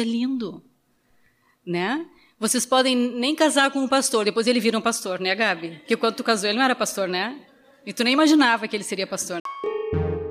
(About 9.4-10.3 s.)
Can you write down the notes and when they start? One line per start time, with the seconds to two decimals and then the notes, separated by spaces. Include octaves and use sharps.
9.45 C#6
9.64 G#4 A4
9.92 F2 D#3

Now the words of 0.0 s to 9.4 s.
é lindo, né? Vocês podem nem casar com um pastor, depois ele vira um pastor, né, Gabi? Porque quando tu casou ele não era pastor, né? E tu nem imaginava que ele seria pastor,